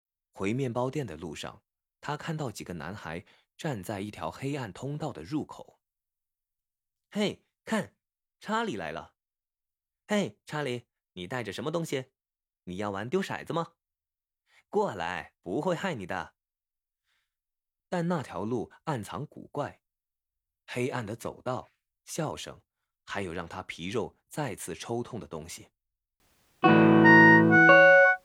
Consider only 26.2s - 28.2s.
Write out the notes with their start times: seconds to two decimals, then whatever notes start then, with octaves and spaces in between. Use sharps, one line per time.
26.64 A2 E3 F#4
27.05 A#5
27.52 F#5
27.69 C#5